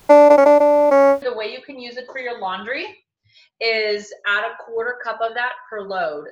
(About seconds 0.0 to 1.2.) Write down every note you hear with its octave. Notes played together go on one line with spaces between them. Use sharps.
D4
D4
C#4
D4
D4
C#4